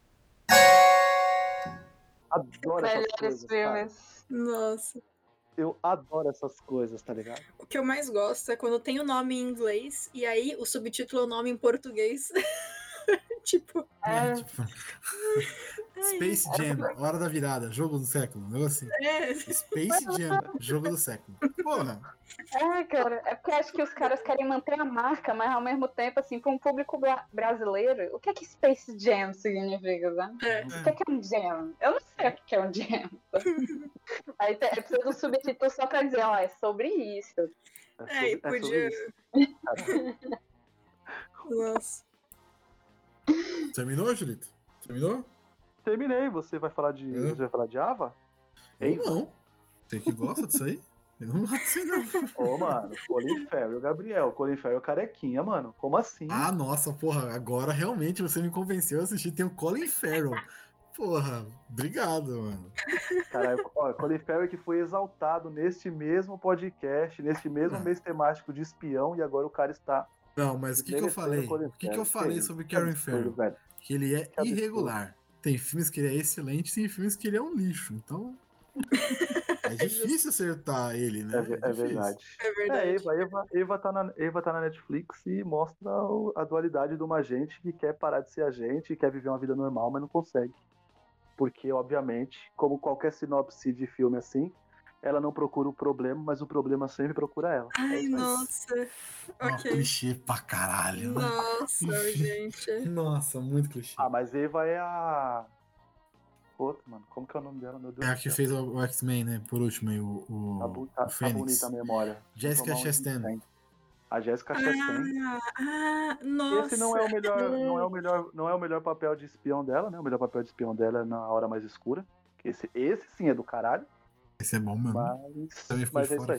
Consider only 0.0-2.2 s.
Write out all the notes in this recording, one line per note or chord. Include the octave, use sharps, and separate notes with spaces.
C5 C#5 F#5 G#5 A#5